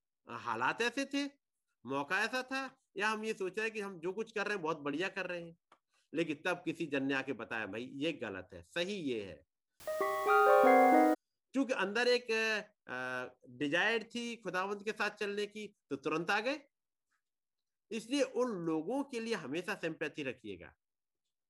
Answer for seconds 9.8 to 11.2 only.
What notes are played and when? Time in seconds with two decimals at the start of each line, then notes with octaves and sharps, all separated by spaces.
9.87 D#5
10.01 G4 C#6 B6
10.26 G#4 G5 D#6 F6
10.46 C5 D5 C#6
10.63 C4 A#4 B4 F#5 G#6 C7
10.92 D#4 B4 D#5